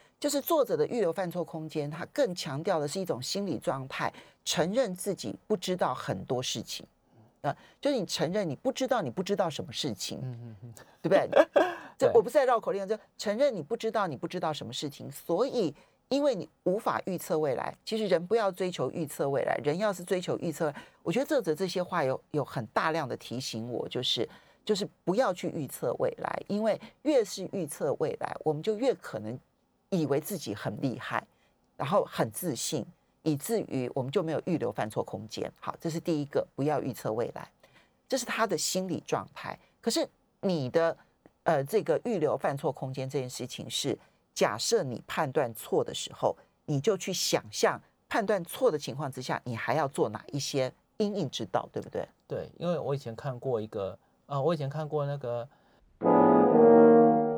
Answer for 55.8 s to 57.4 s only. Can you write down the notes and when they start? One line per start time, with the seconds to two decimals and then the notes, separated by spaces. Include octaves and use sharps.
56.03 A2 F3 B3 D4 G#4
56.51 D#3 F#3 A#3